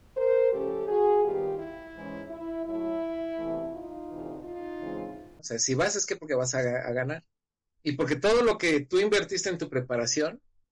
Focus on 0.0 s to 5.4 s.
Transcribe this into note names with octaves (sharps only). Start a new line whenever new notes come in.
A#4 C5
C#3 F3 A3 C#4 G4 A4
F#4 G#4
D#2 D#3 G3 B3 F4 G4
E4
G#2 E3 G#3 C#4
E4
A2 F#3 A3 E4
E2 C3 E3 A3
D#4 F4
D2 C3 E3
D#4 F4
C#3 E3 G#3 C4